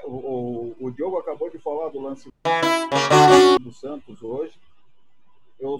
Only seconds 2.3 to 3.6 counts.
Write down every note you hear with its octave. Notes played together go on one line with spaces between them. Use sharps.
E3
E4
C#3 A#3
D3 D4 F#4
C#4 D4 F#4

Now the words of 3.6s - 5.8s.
do Santos hoje. Eu